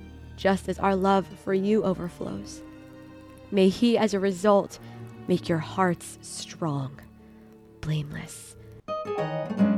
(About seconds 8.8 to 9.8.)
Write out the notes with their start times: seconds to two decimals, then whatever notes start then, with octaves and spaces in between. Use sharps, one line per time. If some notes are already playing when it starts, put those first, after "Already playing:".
8.88 D#5
9.05 G#4 A4
9.18 D#3 E3 C#5 D#5 F#5
9.45 E2 A3
9.57 G2 F#3 G#3 A#3 C#4 D4